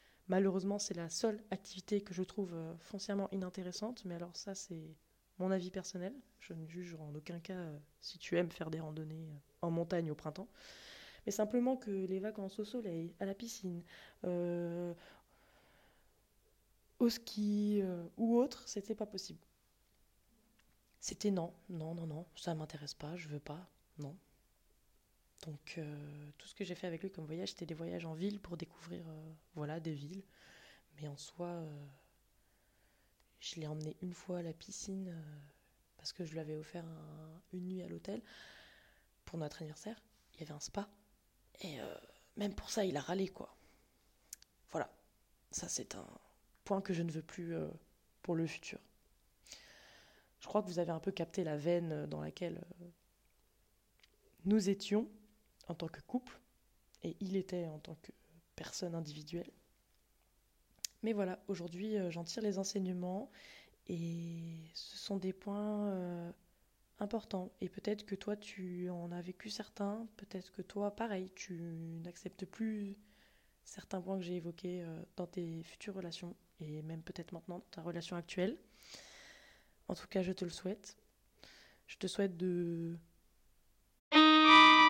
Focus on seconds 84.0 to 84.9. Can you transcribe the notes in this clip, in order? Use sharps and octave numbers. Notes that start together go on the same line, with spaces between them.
D#4
B5 D6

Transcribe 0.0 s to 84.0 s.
malheureusement, c'est la seule activité que je trouve euh, foncièrement inintéressante. Mais alors, ça, c'est mon avis personnel. Je ne juge en aucun cas euh, si tu aimes faire des randonnées en montagne au printemps mais simplement que les vacances au soleil, à la piscine, euh, au ski euh, ou autre, c'était pas possible. C'était non, non, non, non, ça m'intéresse pas, je veux pas, non. Donc euh, tout ce que j'ai fait avec lui comme voyage, c'était des voyages en ville pour découvrir, voilà, des villes. Mais en soi, je l'ai emmené une fois à la piscine parce que je lui avais offert une nuit à l'hôtel pour notre anniversaire. Il y avait un spa et euh, même pour ça, il a râlé, quoi. Voilà. Ça, c'est un point que je ne veux plus euh, pour le futur. Je crois que vous avez un peu capté la veine dans laquelle euh, nous étions en tant que couple, et il était en tant que personne individuelle. Mais voilà, aujourd'hui, j'en tire les enseignements, et ce sont des points important. Et peut-être que toi, tu en as vécu certains, peut-être que toi, pareil, tu n'acceptes plus certains points que j'ai évoqués euh, dans tes futures relations, et même peut-être maintenant dans ta relation actuelle. En tout cas, je te le souhaite. Je te souhaite de,